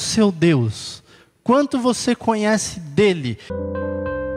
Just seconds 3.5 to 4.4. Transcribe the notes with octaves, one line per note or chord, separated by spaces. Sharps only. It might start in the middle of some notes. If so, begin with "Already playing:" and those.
Already playing: F2 G3 B4 C5
D4
C5
D4
C2 C5